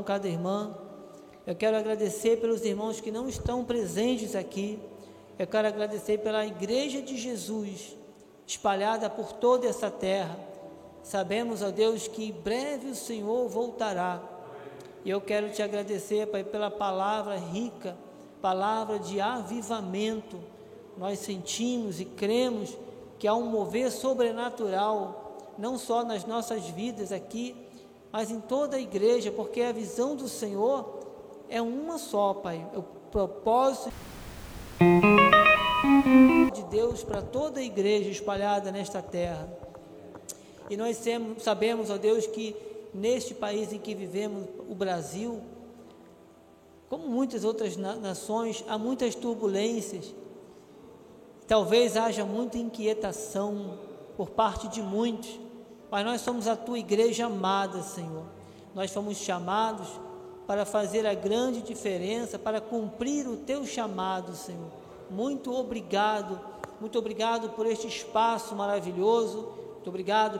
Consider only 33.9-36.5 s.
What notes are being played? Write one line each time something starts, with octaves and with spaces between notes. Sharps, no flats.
F3
G#3
C#5
D#5
D#5
B5
C#4
C4
E4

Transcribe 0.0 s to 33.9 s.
cada irmã. Eu quero agradecer pelos irmãos que não estão presentes aqui. Eu quero agradecer pela Igreja de Jesus, espalhada por toda essa terra. Sabemos, ó Deus, que breve o Senhor voltará e eu quero te agradecer, Pai, pela palavra rica, palavra de avivamento. Nós sentimos e cremos que há um mover sobrenatural não só nas nossas vidas aqui, mas em toda a igreja, porque a visão do Senhor é uma só, Pai. O propósito